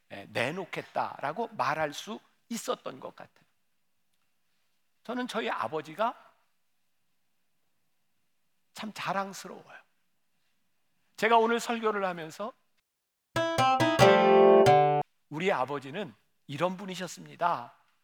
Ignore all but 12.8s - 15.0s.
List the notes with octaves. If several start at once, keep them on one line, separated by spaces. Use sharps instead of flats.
E4
C4
D#4 E4
F3 G3 A3
D3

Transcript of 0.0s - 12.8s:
내놓겠다라고 말할 수 있었던 것 같아요. 저는 저희 아버지가 참 자랑스러워요. 제가 오늘 설교를 하면서